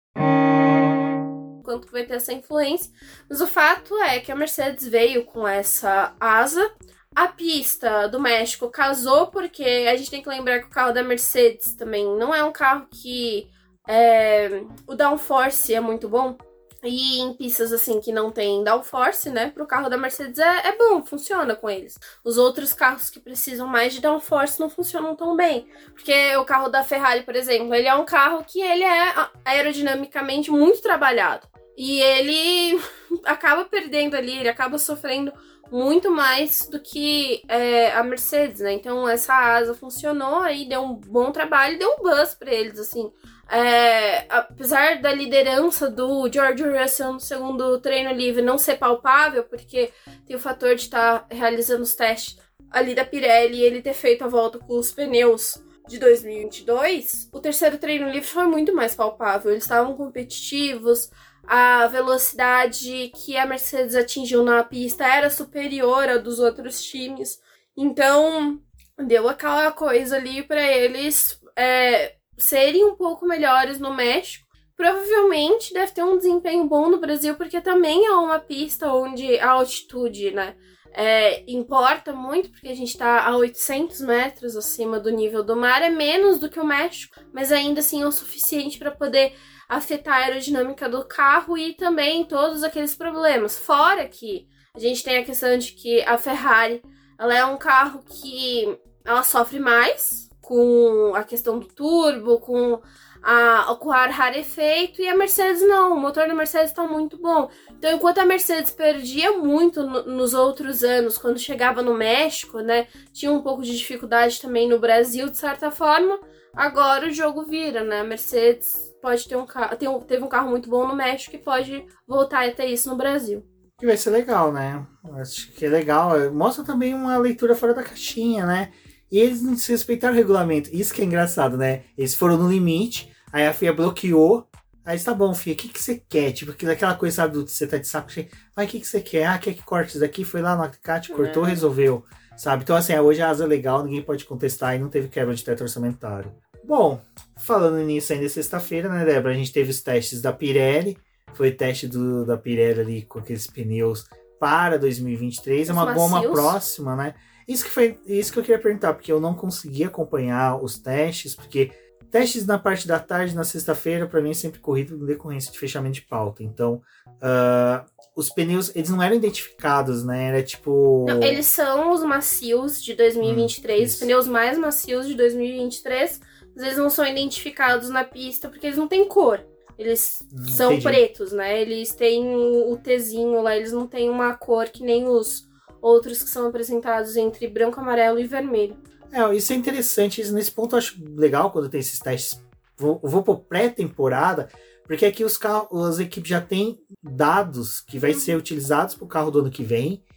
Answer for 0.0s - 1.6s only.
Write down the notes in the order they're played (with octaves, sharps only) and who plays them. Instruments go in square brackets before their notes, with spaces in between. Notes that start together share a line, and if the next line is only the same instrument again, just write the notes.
[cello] D#3 C#4